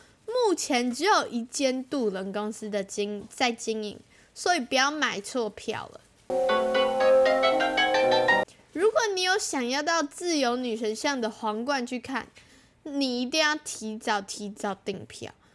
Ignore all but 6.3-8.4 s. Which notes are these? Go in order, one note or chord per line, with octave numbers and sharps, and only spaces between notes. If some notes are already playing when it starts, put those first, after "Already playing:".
Already playing: F#3 C4
A3 B4 C#5
C4 B4 C#5
C4 C#5 D#5
C4 D#5 F5
E5 F#5
D#3
F5 G5
C4 F#5 G#5
G5 A5
B2
G5 A5
G3 A#5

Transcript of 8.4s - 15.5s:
如果你有想要到自由女神像的皇冠去看，你一定要提早提早订票。